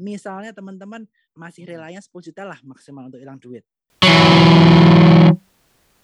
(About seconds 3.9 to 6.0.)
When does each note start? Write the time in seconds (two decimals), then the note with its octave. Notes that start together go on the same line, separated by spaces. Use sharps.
4.03 E3 F#3